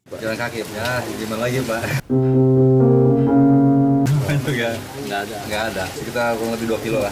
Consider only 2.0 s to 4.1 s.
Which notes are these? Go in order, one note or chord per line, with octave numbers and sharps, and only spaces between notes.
C3
C3
C3
A#3
C#3
C#3